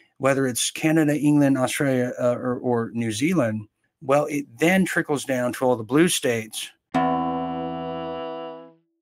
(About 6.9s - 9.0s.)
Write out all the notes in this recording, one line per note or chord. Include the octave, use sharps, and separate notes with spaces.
E2 E3 C4 F#5